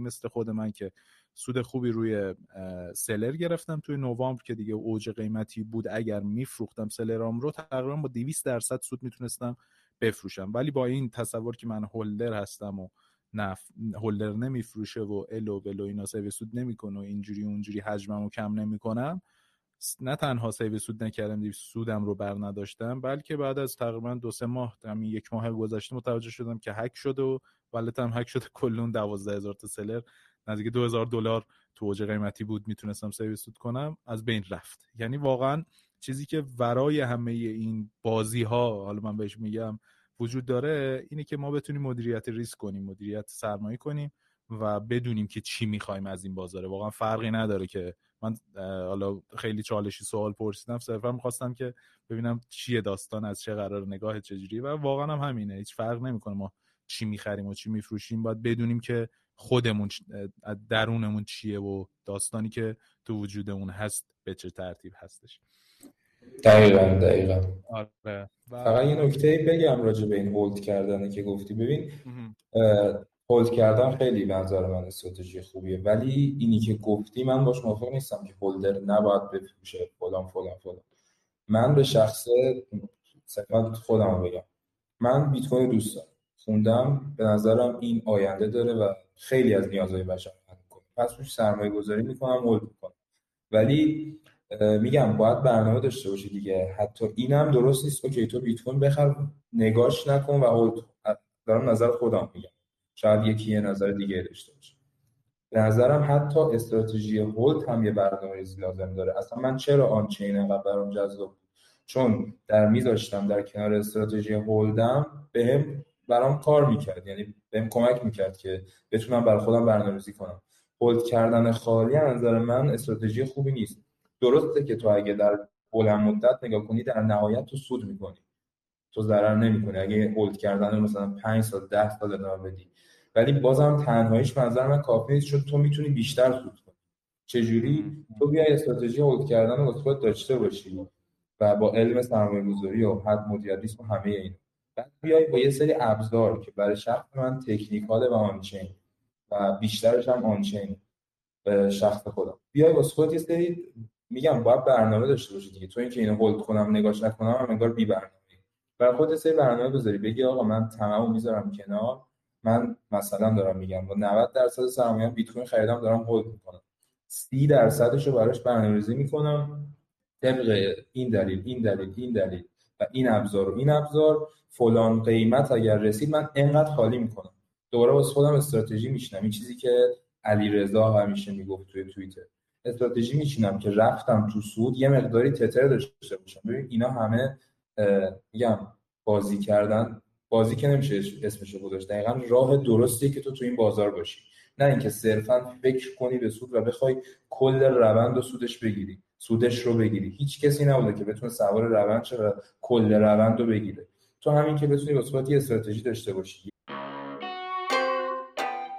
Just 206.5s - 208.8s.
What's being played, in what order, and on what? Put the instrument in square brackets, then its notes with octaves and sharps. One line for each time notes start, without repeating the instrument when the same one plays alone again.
[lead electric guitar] C#2
F#4
[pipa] C4 G4 C5
[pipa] F3 B3 [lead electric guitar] G5